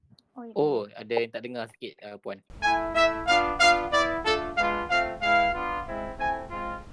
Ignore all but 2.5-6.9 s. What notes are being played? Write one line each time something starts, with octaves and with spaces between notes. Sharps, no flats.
A3 E4 G#5
A3 E4 E5
B3 D4 F4 F5
B3 D4 F4 F5
B3 E4 D5
A3 D4 F4 A4
G#3 B3 D4 F4 F5
A3 C4 F4 F5
G#3 B3 E4 F5
B3 D4 F4
G#3 C4 E4
A3 C4 E4 G#5
G#3 C4 F4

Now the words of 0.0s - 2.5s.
Oh, ya. Oh, ada yang tak dengar sikit uh, puan.